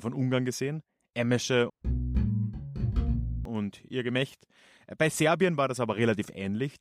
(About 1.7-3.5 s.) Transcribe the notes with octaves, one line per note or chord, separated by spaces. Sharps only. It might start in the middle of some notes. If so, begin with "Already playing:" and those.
B1
A2 G3
C#3
G2 A#2
C#3 A#3
A#1 E2